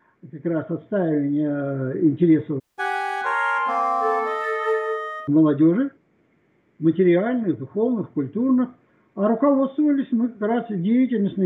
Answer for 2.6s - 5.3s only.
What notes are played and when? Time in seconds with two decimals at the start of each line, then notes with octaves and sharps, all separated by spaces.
2.79 G4 F#5 G#5
3.25 A#4 C#5 G#5 A5 C6
3.67 A#3 C4
4.02 A4
4.26 D#5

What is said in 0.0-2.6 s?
как раз отстаивание интересов